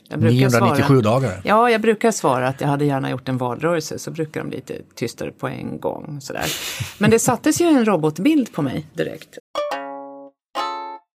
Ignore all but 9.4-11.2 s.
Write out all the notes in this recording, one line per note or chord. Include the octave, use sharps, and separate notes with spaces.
D5 C#6
C#3 C#4
C#4 F4 G#4 A4